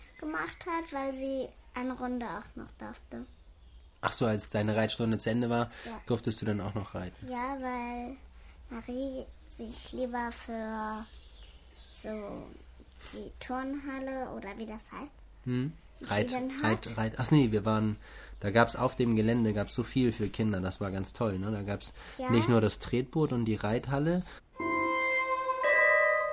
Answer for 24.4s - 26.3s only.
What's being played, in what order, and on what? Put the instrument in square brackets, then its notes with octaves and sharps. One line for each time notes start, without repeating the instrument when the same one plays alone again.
[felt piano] E4 [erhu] C5 [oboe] C6
[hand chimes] D5 B6 [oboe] D#5